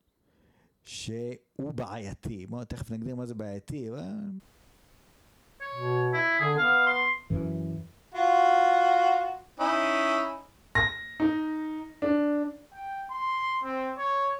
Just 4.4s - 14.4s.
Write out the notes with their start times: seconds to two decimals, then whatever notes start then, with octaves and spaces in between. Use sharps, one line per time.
5.61 C#5
5.75 B2
6.14 E4
6.40 D3 G#4
6.57 B3 F5
6.87 C6
7.30 F#2 E3
8.14 F4 F#4
9.60 C#4 D#4 E4
10.75 A#6
11.20 D#4
12.02 D4
12.73 G5
13.11 C6
13.64 C4
13.98 C#5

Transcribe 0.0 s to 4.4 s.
שהוא בעייתי, בוא תכף נגדיר מה זה בעייתי,